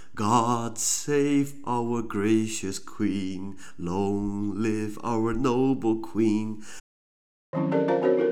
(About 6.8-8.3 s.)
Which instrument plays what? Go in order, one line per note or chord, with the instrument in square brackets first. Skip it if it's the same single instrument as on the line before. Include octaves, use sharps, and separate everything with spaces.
[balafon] D#3 F3 F#3 C4 C#4 E4
C#4 G4 A4 A#4 D5 D#5
F4 A#4 C5 F5 A5 A#5
C4 D4 F#4 A#4 C5 C#5
E4 F4 A4 A#4